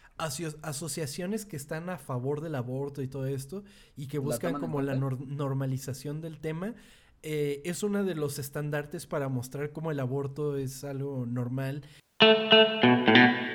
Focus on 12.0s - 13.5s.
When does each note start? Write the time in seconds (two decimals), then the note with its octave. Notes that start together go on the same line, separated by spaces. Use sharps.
12.22 A3
12.52 A3
12.83 B2
13.08 A2
13.15 B2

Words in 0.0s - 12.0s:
aso- asociaciones que están a favor del aborto y todo esto y que ¿La buscan como la nor- normalización del tema eh, es uno de los estandartes para mostrar cómo el aborto es algo normal